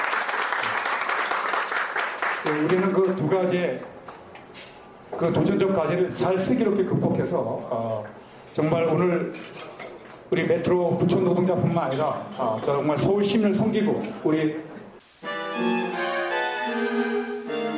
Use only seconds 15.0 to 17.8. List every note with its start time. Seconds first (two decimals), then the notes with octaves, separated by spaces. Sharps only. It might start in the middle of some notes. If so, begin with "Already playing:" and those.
15.23 E3 G3 B4 D5
15.55 F3 F#3 A#3 F#4 G#5 A5
15.94 F4 C#5 D#5 F#5 G5
16.30 G#4 B4 D#5 F#5 A5
16.64 A#3 B3 G#4 G5
17.46 D#3 A3 D4 D#4 F5